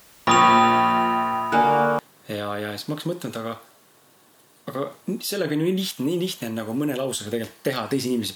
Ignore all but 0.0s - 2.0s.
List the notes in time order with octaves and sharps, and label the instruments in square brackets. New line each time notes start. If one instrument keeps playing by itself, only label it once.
[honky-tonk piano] A#1 [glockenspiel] B5 D#6 F7 [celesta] C#6
[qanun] D3 A#3 F#4 [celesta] D5 G#5 F#6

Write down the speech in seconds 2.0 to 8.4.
ja, ja siis ma hakkasin mõtlema, et aga aga sellega on ju nii lihtne, nii lihtne on nagu mõne lausega tegelikult teha teise inimese